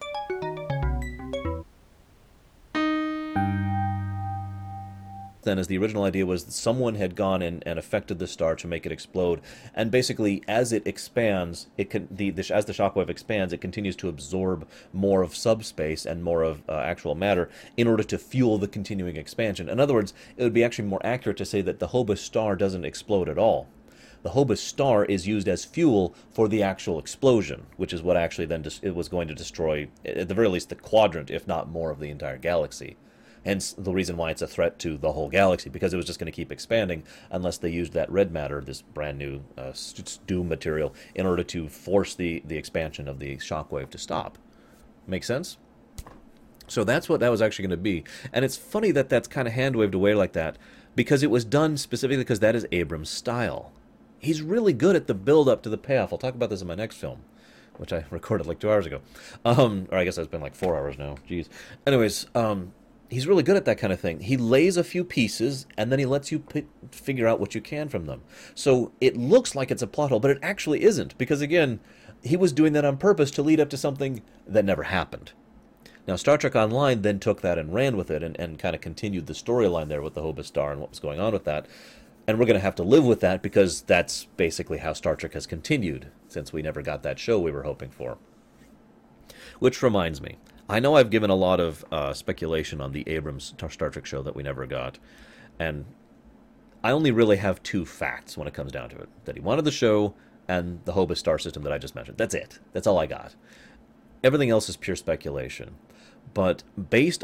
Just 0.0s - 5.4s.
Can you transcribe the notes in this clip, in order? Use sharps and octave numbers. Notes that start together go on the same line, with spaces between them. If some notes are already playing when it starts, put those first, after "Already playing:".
D5
G#5
F#4
D#3
D5
C#3
B1
B6
C2
C#5
E2
D#4
G2 G5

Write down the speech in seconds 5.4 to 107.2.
then is the original idea was that someone had gone in and affected the star to make it explode, and basically, as it expands, it can the, the as the shockwave expands, it continues to absorb more of subspace and more of uh, actual matter in order to fuel the continuing expansion. In other words, it would be actually more accurate to say that the Hobus star doesn't explode at all the Hobus star is used as fuel for the actual explosion, which is what actually then dis- it was going to destroy, at the very least, the quadrant, if not more, of the entire galaxy. Hence the reason why it's a threat to the whole galaxy, because it was just going to keep expanding unless they used that red matter, this brand new uh, doom material, in order to force the, the expansion of the shockwave to stop. Make sense? So that's what that was actually going to be. And it's funny that that's kind of hand waved away like that, because it was done specifically because that is Abrams' style. He's really good at the build up to the payoff. I'll talk about this in my next film which I recorded like two hours ago. Um, or I guess it's been like four hours now. Jeez. Anyways, um, he's really good at that kind of thing. He lays a few pieces and then he lets you p- figure out what you can from them. So it looks like it's a plot hole, but it actually isn't because again, he was doing that on purpose to lead up to something that never happened. Now, Star Trek Online then took that and ran with it and, and kind of continued the storyline there with the Hobus Star and what was going on with that. And we're going to have to live with that because that's basically how Star Trek has continued since we never got that show we were hoping for. Which reminds me, I know I've given a lot of uh, speculation on the Abrams Star Trek show that we never got, and I only really have two facts when it comes down to it: that he wanted the show and the Hobus star system that I just mentioned. That's it. That's all I got. Everything else is pure speculation. But based